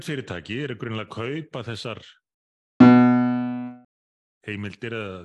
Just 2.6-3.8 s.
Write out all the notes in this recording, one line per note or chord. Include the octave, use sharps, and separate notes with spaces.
B2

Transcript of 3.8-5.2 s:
heimildir eða